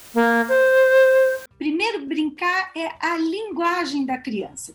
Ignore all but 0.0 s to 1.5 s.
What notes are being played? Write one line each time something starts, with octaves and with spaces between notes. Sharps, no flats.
A#3
C5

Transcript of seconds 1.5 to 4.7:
Primeiro, brincar é a linguagem da criança.